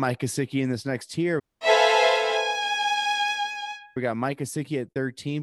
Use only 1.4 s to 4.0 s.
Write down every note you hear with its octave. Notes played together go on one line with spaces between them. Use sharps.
A4 B4 C5 E5 F5 G#5
G#5